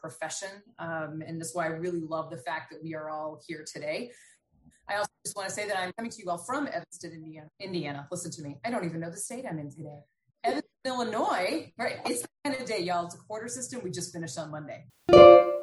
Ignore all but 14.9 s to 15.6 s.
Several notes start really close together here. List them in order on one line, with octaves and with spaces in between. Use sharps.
F4 D5 C5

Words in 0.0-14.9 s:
profession. Um, and that's why I really love the fact that we are all here today. I also just want to say that I'm coming to you all from Evanston, Indiana. Indiana. Listen to me. I don't even know the state I'm in today. Evanston, Illinois, right? It's the kind of day, y'all. It's a quarter system. We just finished on Monday.